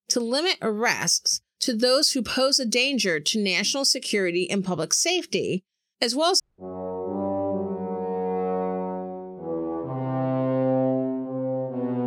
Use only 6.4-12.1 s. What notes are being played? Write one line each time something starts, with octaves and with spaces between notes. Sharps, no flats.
F#2 F#3
G2 G3
F#2 F#3
E2 E3
C3
C3
B2